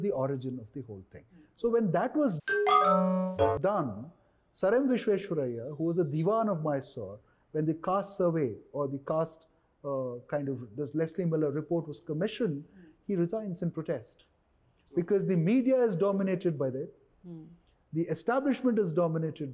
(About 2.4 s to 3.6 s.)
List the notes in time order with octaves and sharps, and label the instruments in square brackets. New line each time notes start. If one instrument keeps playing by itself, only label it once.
[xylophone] G#4 G6
F#5 D6 D#6
[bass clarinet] F#3 [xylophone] D5 E6
[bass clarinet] G2 [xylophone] A4 C#5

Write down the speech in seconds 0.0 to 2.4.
the origin of the whole thing. Hmm. So when that was